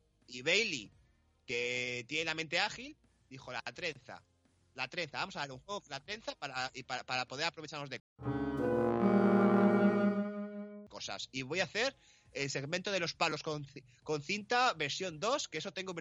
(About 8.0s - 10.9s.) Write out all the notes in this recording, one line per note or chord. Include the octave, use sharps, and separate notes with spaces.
D2 C#3
A#2 B4
G3 G#3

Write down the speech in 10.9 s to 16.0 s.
cosas. Y voy a hacer el segmento de los palos con, ci- con cinta versión 2, que eso tengo me